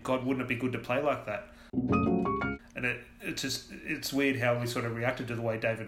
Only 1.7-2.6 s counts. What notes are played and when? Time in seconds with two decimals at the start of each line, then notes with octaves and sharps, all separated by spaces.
1.73 C2 B2
1.89 F#1 A#2 C#3 A3 D#6 D#7
2.06 F3 F#3 A3 C#4 F#4
2.25 C#2 G4 C#6
2.41 C#2 F6 C#7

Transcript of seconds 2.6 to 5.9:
And it, it's just it's weird how we sort of reacted to the way David